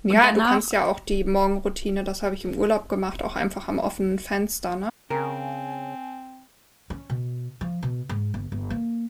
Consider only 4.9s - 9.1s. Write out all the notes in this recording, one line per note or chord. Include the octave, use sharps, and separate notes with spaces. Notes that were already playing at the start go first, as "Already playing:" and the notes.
C#3 C4 A#4 G#5
C#4
B2
F3
B2
G#2
G1
G1
A#3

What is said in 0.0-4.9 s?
Und Ja, du danach- kannst ja auch die Morgenroutine, das habe ich im Urlaub gemacht, auch einfach am offenen Fenster, ne?